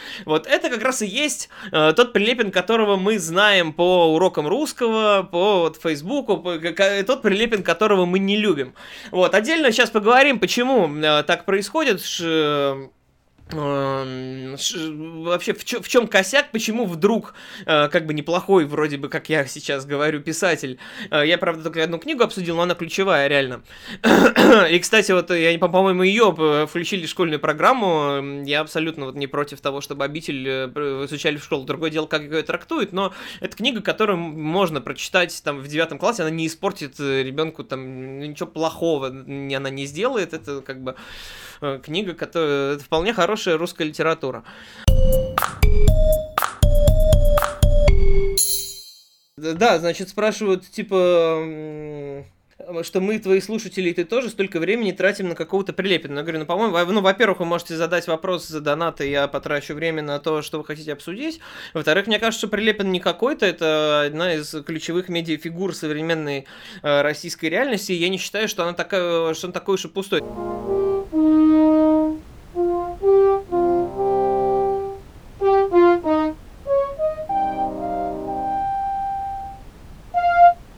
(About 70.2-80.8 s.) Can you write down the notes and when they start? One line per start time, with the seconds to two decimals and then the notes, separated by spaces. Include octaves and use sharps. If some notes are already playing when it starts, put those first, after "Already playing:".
Already playing: A#2 G#3
70.35 F4
70.66 G4
71.14 D#4
72.56 F4
73.03 G4
73.50 C3 G3 C4 F4
73.98 G4
75.41 G4
75.72 F4
76.04 D#4
76.67 C#5
76.98 D#5
77.30 C3 G3 C4 D#4 G5
77.79 F5
78.25 G5
80.16 F5